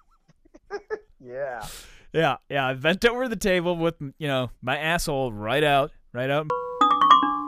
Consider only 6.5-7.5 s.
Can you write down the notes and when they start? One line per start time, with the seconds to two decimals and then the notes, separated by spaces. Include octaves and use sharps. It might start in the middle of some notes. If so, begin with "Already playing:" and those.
Already playing: B4 B5 C#6
6.81 D4 D#6
6.91 D6
7.01 C#6
7.10 C6 D6
7.22 D4